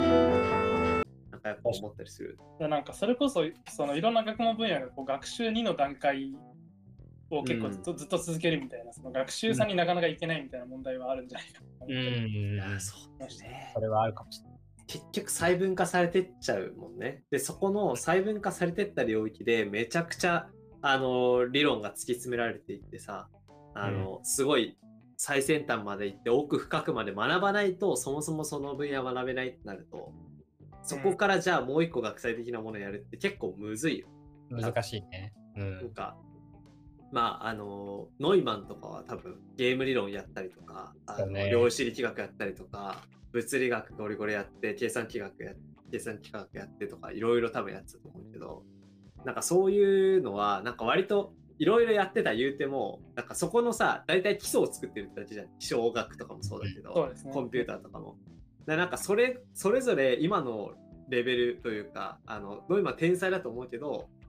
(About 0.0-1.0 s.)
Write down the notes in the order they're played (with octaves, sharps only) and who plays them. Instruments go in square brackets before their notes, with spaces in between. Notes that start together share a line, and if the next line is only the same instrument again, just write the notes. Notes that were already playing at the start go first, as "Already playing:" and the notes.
Already playing: [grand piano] F2 B2 [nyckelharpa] E4
[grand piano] B3
[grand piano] G2 [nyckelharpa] A4
[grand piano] G2
E2